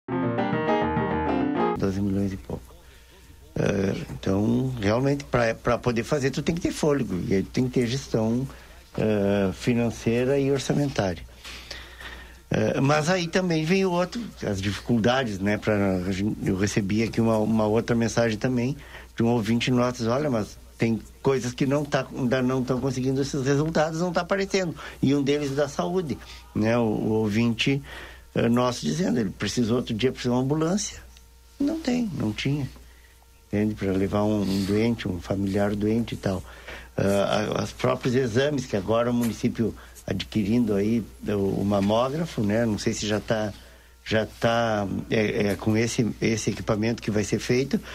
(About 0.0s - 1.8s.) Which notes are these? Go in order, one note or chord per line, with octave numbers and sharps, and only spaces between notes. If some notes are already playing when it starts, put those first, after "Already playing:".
C3 F3
A#2
G3 A#3 D4 G4
D#3
A#3 D#4 G#4
D#2
D#3 G3
D#2
D3 G3 C4 F4
D3
F3 A#3 F4 G#4